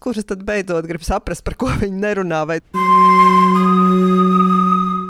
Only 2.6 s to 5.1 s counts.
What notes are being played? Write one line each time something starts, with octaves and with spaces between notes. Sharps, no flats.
F#3 C6
D#6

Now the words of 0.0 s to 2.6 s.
kuras tad beidzot grib saprast, par ko viņi nerunā, vai